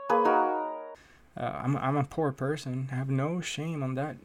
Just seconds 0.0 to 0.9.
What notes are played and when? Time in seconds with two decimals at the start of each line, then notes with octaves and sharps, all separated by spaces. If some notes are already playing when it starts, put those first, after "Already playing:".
Already playing: C#5
0.09 A#3 G#4 B4
0.25 D#4 F#4 A#4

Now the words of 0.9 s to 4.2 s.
uh, I'm I'm a poor person. I have no shame on that.